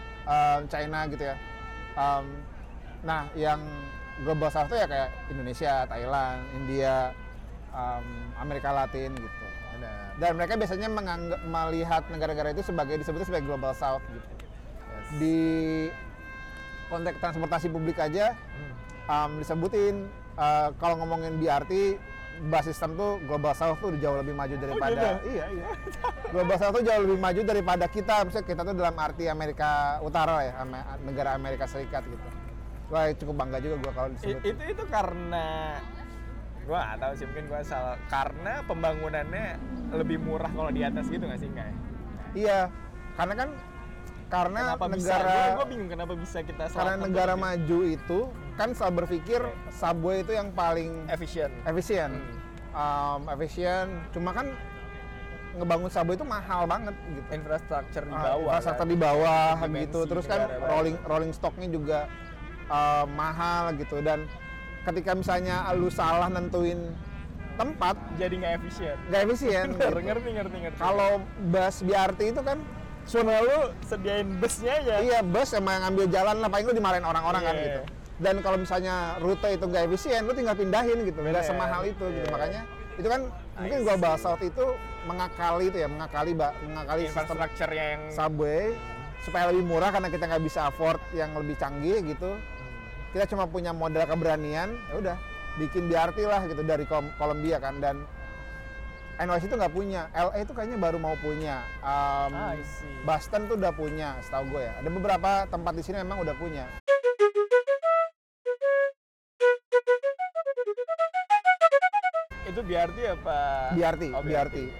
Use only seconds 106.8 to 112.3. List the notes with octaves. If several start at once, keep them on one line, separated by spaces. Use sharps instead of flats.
C#5
B4
G#4
G#4
B4
C#5
E5
B4
C#5
B4
B4
B4
C#5
F#5
E5
C#5
B4
G#4
B4
E5
E5
F#5
G#5
F#5
E5
C#5
F#5
G#5
F#5
E5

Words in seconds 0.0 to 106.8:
um, China gitu ya. Um, nah, yang global south tuh ya kayak Indonesia, Thailand, India, um, Amerika Latin gitu. Benar. Dan mereka biasanya menganggap melihat negara-negara itu sebagai disebutnya sebagai global south gitu. Yes. Di konteks transportasi publik aja Hmm. um, disebutin uh, kalau ngomongin BRT bus system tuh Global South tuh jauh lebih maju daripada gitu? iya iya Global South tuh jauh lebih maju daripada kita misalnya kita tuh dalam arti Amerika Utara ya negara Amerika Serikat gitu wah cukup bangga juga gua kalau disebut itu itu karena gua nggak tahu sih mungkin gua salah. Karena pembangunannya lebih murah kalau di atas gitu nggak sih enggak ya? iya karena kan karena Kenapa negara gua bingung kenapa bisa kita karena negara lebih maju itu kan selalu berpikir subway itu yang paling efisien. efisien. Um, efisien. Cuma kan ngebangun subway itu mahal banget gitu. Infrastruktur di Ah, bawah. infrastruktur kan. di bawah Dimensi gitu terus kan rolling rolling stocknya juga uh, mahal gitu. Dan ketika misalnya lu salah nentuin tempat jadi nggak efisien. nggak efisien Bener, gitu. ngerti ngerti ngerti. kalau bus BRT itu kan sebenarnya lu sediain busnya aja. iya bus emang ngambil jalan lah paling lu dimarahin orang-orang kan Iya. gitu dan kalau misalnya rute itu nggak efisien lu tinggal pindahin gitu nggak semahal itu gitu Iya. makanya itu kan mungkin I gua see. bahas South itu mengakali itu ya mengakali ba- mengakali sistem Infrastrukturnya yang subway supaya lebih murah karena kita nggak bisa afford yang lebih canggih gitu kita cuma punya modal keberanian ya udah bikin BRT lah gitu dari Columbia kan dan NYC itu nggak punya LA itu kayaknya baru mau punya Um, Ah, I see. Boston tuh udah punya setahu gue ya. Ada beberapa tempat di sini memang udah punya.